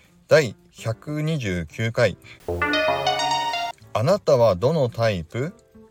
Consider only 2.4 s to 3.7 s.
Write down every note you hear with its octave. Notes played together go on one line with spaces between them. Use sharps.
F2
D4
D#5
C#3
F#5
A#5
A#5
F5